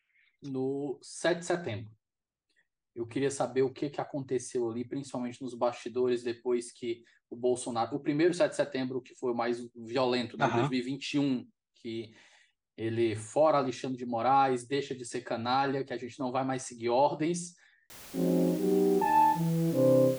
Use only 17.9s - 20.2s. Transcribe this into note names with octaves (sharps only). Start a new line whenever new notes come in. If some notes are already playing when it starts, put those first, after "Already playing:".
F3 G#3 C4 C#4 D#4 F#4
F#3 B3 D#4 F#4 G4
D#2 D#4 G#5 A5
E3
C3 E3 D4 G4 C5